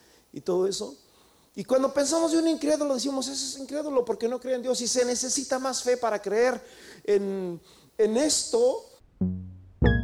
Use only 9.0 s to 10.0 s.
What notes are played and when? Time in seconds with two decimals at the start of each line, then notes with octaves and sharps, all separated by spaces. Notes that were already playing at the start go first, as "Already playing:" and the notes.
9.21 F#2
9.82 B1 F2 A2 G#3 A#3 G#6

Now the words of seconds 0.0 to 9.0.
y todo eso. Y cuando pensamos de un incrédulo, decimos, ese es incrédulo porque no cree en Dios. Y se necesita más fe para creer en, en esto